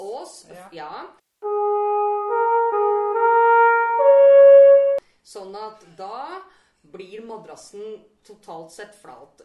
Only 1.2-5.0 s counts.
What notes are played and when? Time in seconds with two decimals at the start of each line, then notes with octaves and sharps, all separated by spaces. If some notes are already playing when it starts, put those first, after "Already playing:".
1.44 G#4
2.30 A#4
2.72 G#4
3.14 A#4
4.00 C#5